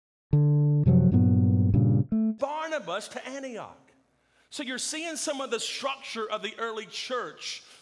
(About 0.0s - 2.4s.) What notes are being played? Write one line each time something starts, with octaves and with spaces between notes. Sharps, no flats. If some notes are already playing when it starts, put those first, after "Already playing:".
D3
F#2 C3 F3 F#3
G2 A#2 F#3 B3
G2 A#2 C#3
A3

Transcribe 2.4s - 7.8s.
Barnabas to Antioch. So you're seeing some of the structure of the early church